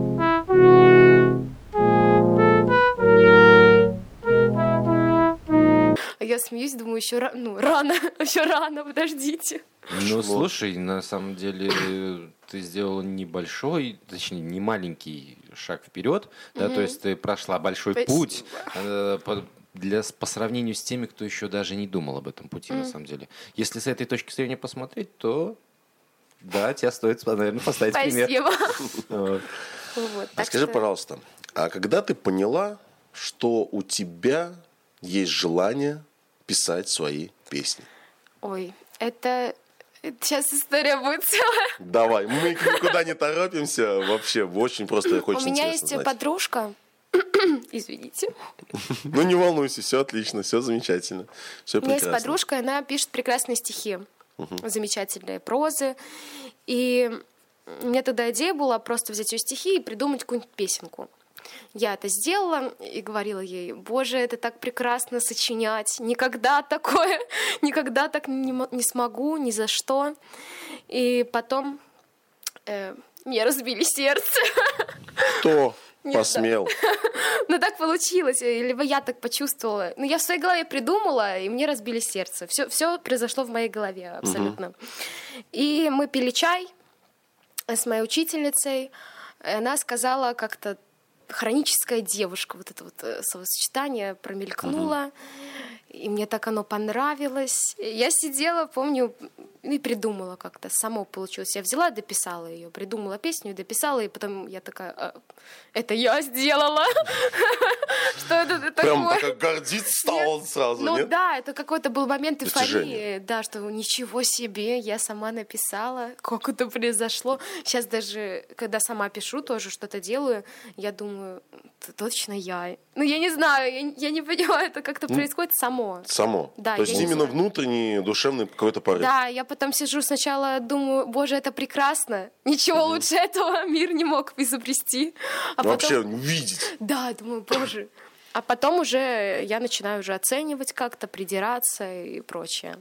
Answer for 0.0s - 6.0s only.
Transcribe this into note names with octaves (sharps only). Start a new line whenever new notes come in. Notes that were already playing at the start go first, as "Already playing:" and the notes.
Already playing: C3 F3 G#3
E4
C3 E3 G#3 F#4
A#2 F3 G#3 G#4
A4
B4
A2 F#3 A#4
B2 G#3 A#4
E4
E4
A#2 F3 G#3 D#4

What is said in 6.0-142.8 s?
А я смеюсь, думаю, еще ра- ну, рано, еще рано, подождите. Ну, слушай, на самом деле ты сделала небольшой, точнее, не маленький шаг вперед, да, то есть ты прошла большой Спасибо. путь э, для, по сравнению с теми, кто еще даже не думал об этом пути, на самом деле. Если с этой точки зрения посмотреть, то да, тебя стоит, наверное, поставить пример. Спасибо. Вот. А скажи, что- пожалуйста, а когда ты поняла, что у тебя есть желание писать свои песни? Ой, это... Сейчас история будет целая. Давай, мы никуда не торопимся. Вообще, очень просто У хочется меня интересно есть знать. подружка, извините, Ну, не волнуйся, все отлично, все замечательно. Все У меня есть подружка, она пишет прекрасные стихи, замечательные прозы. И у меня тогда идея была просто взять ее стихи и придумать какую-нибудь песенку. Я это сделала и говорила ей, боже, это так прекрасно сочинять, никогда такое, никогда так не, не смогу, ни за что. И потом Э, мне разбили сердце. Кто Посмел? Ну так получилось, либо я так почувствовала. Ну я в своей голове придумала, и мне разбили сердце. Все, все произошло в моей голове абсолютно. И мы пили чай с моей учительницей. Она сказала как-то хроническая девушка, вот это вот э, словосочетание промелькнуло. И мне так оно понравилось. Я сидела, помню, и придумала как-то. Само получилось. Я взяла, дописала ее, придумала песню, дописала, и потом я такая, «А, это я сделала. Что это Прям такое? так гордиться стал сразу, Ну да, это какой-то был момент эйфории, да, что ничего себе, я сама написала, как это произошло. Сейчас даже, когда сама пишу, тоже что-то делаю, я думаю, «Это точно я. Ну я не знаю, я, я не понимаю, это как-то происходит само. Само. Да, То есть именно знаю. внутренний душевный какой-то порыв. Да, я потом сижу сначала, думаю, боже, это прекрасно, ничего лучше этого мир не мог изобрести. А потом... Вообще увидеть. Да, думаю, боже. А потом уже я начинаю уже оценивать как-то, придираться и прочее.